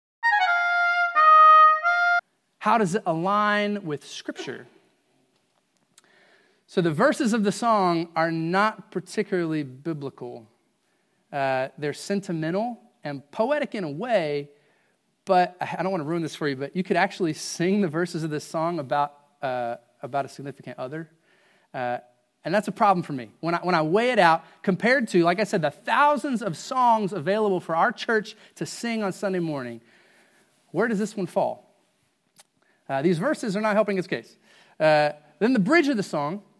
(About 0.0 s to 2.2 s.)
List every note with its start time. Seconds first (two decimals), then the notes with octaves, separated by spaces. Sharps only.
0.23 A#5
0.32 G#5
0.40 F#5
0.47 F5
1.16 D#5
1.84 F5